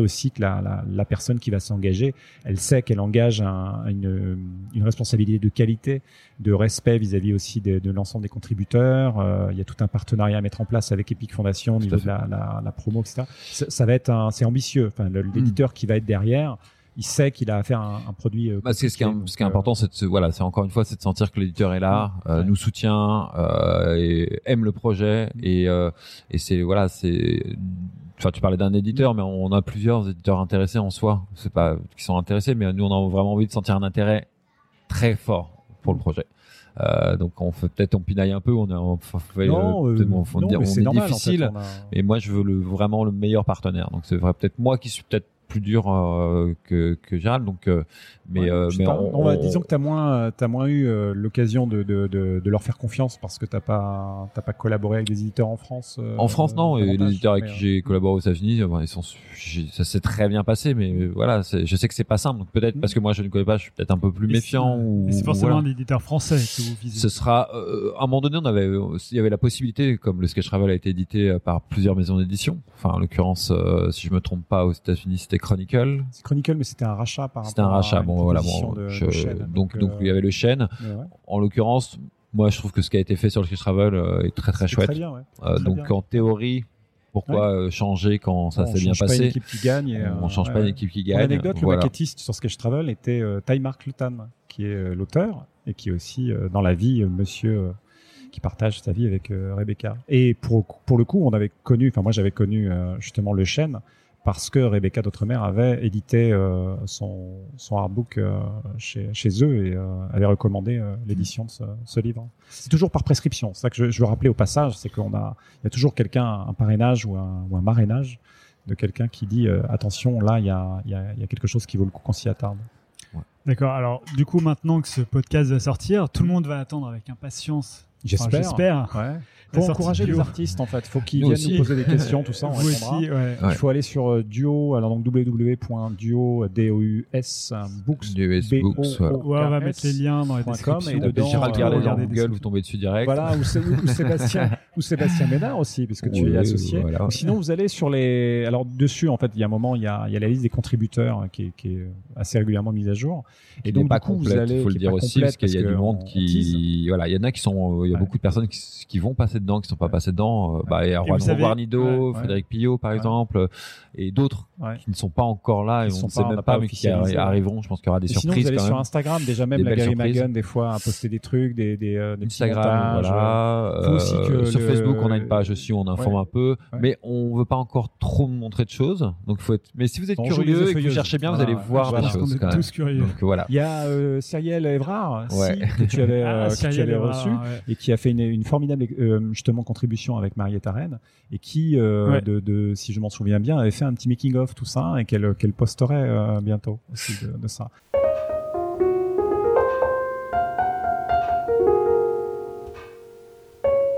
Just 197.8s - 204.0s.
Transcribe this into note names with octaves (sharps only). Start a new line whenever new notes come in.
C#5
D#5
D#5
F4
F4
F#4
G#4
G#4
A#4
C5
C5
F5
F#5
F5
F5
F5
A#4
F#4
G#4
A#4
C#5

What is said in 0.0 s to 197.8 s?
aussi que la, la, la personne qui va s'engager, elle sait qu'elle engage un- une, une responsabilité de qualité, de respect vis-à-vis aussi de, de l'ensemble des contributeurs. Euh, il y a tout un partenariat à mettre en place avec Epic Foundation au niveau de la, la, la promo, etc. Ça, ça va être un, c'est ambitieux. Enfin, le- l'éditeur qui va être derrière, il sait qu'il a affaire à un, un produit. euh, Bah, ce qui est, compliqué. ce qui est Donc, important, c'est de voilà, c'est encore une fois, c'est de sentir que l'éditeur est là, euh, nous soutient, euh, et aime le projet, et, euh, et c'est voilà, c'est, enfin, tu parlais d'un éditeur, mais on a plusieurs éditeurs intéressés en soi. C'est pas qui sont intéressés, mais nous, on a vraiment envie de sentir un intérêt très fort pour le projet. Euh, donc on fait peut-être on pinaille un peu, on est, on, fait, non, euh, peut-être on, faut non, dire, mais on c'est est normal, en fait, difficile. a- Et moi, je veux le, vraiment le meilleur partenaire. Donc c'est vrai peut-être moi qui suis peut-être plus dur euh, que, que Gérald. Donc, euh, mais, Ouais, euh, mais on- bah, on- disons que t'as moins, euh, t'as moins eu l'occasion de, de, de, de leur faire confiance parce que t'as pas, t'as pas collaboré avec des éditeurs en France. En France, non. Et les éditeurs avec qui j'ai collaboré aux États-Unis, bon, ils sont, ça s'est très bien passé. Mais voilà, je sais que c'est pas simple. Peut-être Mm. parce que moi je ne connais pas, je suis peut-être un peu plus Et méfiant. c'est- forcément voilà. un éditeur français que vous visez. Ce sera euh, à un moment donné, on avait, il y avait la possibilité, comme le Sketch Travel a été édité par plusieurs maisons d'édition. Enfin, en l'occurrence, euh, si je me trompe pas, aux États-Unis, c'était Chronicle. C'est Chronicle, mais c'était un rachat par C'était un rachat. Bon, voilà. proposition Bon, de- je- de chaîne. donc, donc, euh, il y avait le chêne. ouais. En l'occurrence, moi, je trouve que ce qui a été fait sur le Sketch Travel euh, est très très chouette. Très bien, ouais. Euh, très donc, bien. en théorie, pourquoi changer quand ça On s'est bien change pas une passé équipe qui gagne. et, On change pas une équipe qui Pour gagne. l'anecdote, le voilà. maquettiste sur Sketch Travel était euh, Mark Lutan, qui est l'auteur et qui est aussi dans la vie monsieur qui partage sa vie avec Rebecca. Et pour, pour le coup, on avait connu, enfin moi j'avais connu justement le chêne parce que Rebecca d'Outremer avait édité euh, son, son artbook euh, chez, chez eux et euh, avait recommandé euh, l'édition de ce, ce livre. C'est toujours par prescription. C'est ça que je, je veux rappeler au passage, c'est qu'on a, il y a toujours quelqu'un, un parrainage ou un, ou un marrainage de quelqu'un qui dit euh, attention, là, il y a, il y, a, il y a quelque chose qui vaut le coup qu'on s'y attarde. D'accord. Alors, du coup, maintenant que ce podcast va sortir, tout le monde va attendre avec impatience. Enfin, J'espère. J'espère. Ouais. La Faut encourager Duo. les artistes en fait. Faut qu'ils viennent aussi. nous poser des questions, tout ça. On Vous aussi, ouais. Ouais. Il faut aller sur euh, Duo, alors donc www.duo, euh, Books, voilà. Ouais, on va mettre les liens dans les Com, descriptions. et dedans, Gérald euh, Garlet dans regardez Google, vous tombez dessus direct. Voilà, ou, Sébastien, ou Sébastien Ménard aussi, puisque tu es associé. sinon, vous allez sur les. Alors dessus, en fait, il y a un moment, il y a, il y a la liste des contributeurs euh, qui est, qui est assez régulièrement mise à jour. Et donc du coup, vous complète, allez. faut le dire aussi parce qu'il y a du monde on qui voilà, il y en a qui sont il y a beaucoup de personnes qui vont passer dedans, qui sont pas passées dedans, euh, bah il y a Juan Guarnido. Frédéric Pillot par exemple euh, et d'autres qui ne sont pas encore là et on ne sait on même pas mais qui arriveront, je pense qu'il y aura des Et sinon, surprises vous allez sur. Instagram, déjà même la Gary surprises. Magan, des fois, a posté des trucs, des, des, euh, Instagram, voilà. Faut aussi que sur Facebook, on a une page aussi où on informe un peu, mais on veut pas encore trop montrer de choses. Donc faut être. Mais si vous êtes On curieux et que vous cherchez bien, vous allez voir des choses est quand même. tous curieux. Voilà. Il y a euh, Cyrielle Evrard, Ouais. si, que tu avais, euh, Ah, que tu Cyril avais Evrard, reçu. ouais. et qui a fait une, une formidable euh, justement contribution avec Marietta Rennes et qui euh, Ouais. de, de si je m'en souviens bien avait fait un petit making of tout ça et qu'elle qu'elle posterait euh, bientôt aussi de, de ça.